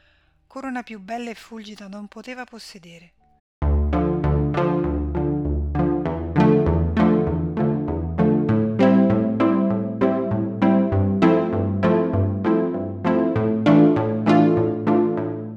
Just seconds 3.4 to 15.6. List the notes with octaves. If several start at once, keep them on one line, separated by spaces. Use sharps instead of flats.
D2
D3 F3
D2
D3 F3
D2
D3 F3
D2
D3 F3
E2
D3 F3 A3
E2
D3 F3 A3
E2
D3 F3 A3
E2
D3 F3 A3
A2
G3 C4 E4
A2
G3 C4 E4
A2
G3 C4 E4
A2
G3 C4 E4
G2
F3 A3 C4 E4
G2
F3 A3 C4 E4
G2
F3 A3 C4 E4
G2
F3 A3 C4 E4
A2
E3 A3 D4 F4
A2
E3 A3 D4 F4
A2
E3 A3 D4 F4
A2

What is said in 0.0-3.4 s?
corona più bella e fulgida non poteva possedere.